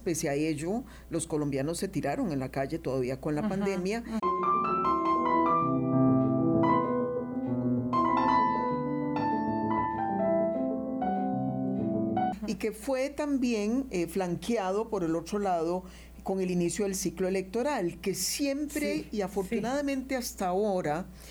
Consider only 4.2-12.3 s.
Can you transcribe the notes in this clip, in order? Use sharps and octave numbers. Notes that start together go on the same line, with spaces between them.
F#3 C6
F#3
D6
A3
F#3 E6
E4 C6
E4
C6
B3
B5
E4
E3 D6
C3
C3
C3
A2
A2
E3
A2
B5
B3 C6
B3
B3
B3
C4
B2
B2
B2
E4 C6
C4 B5
A5
C4 B5
A3
B3
D3
D4
D4
A2 A5
A3
A2
A2
B5
A2 A5
A2 G5
G3
E4 E5
A3
C4
A3
C4
G3 F#5
C4
C3
C3
G3
A2
A2
A2
F#5